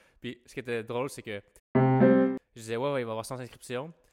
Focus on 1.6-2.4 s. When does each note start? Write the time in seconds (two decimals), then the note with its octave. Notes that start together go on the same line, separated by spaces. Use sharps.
1.75 C3
2.00 G3 C4